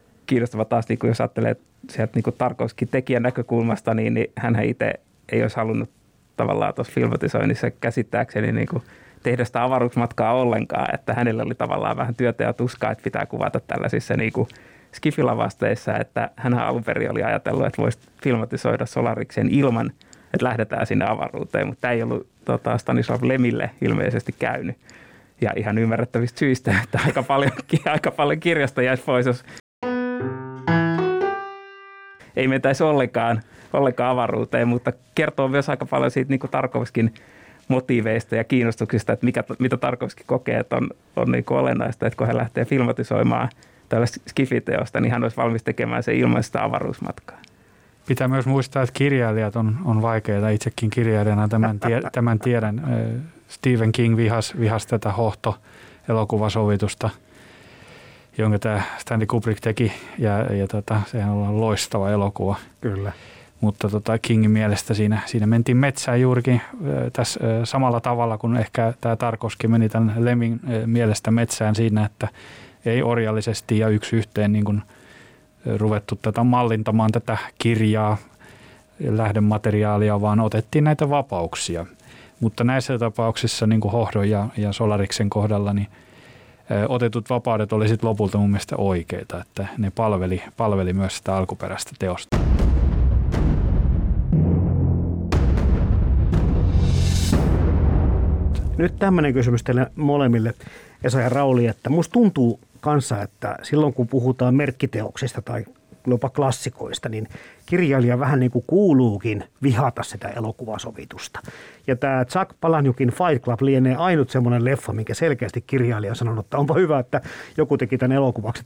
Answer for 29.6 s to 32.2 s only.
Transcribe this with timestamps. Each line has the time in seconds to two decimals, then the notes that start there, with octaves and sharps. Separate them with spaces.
29.83 B3
30.20 C3
30.67 E3
30.98 F#4
31.21 G4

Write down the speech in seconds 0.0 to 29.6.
kiinnostava taas, niin kuin jos ajattelee sieltä niin Tarkovskin tekijän näkökulmasta, niin, niin hän itse ei olisi halunnut tavallaan tuossa filmatisoinnissa käsittääkseni niin kuin tehdä sitä avaruusmatkaa ollenkaan, että hänellä oli tavallaan vähän työtä ja tuskaa, että pitää kuvata tällaisissa niin kuin skifilavasteissa, että hän alun perin oli ajatellut, että voisi filmatisoida Solariksen ilman, että lähdetään sinne avaruuteen, mutta tämä ei ollut tota, Stanislav Lemille ilmeisesti käynyt. Ja ihan ymmärrettävistä syistä, että aika paljon, aika paljon kirjasta jäisi pois, jos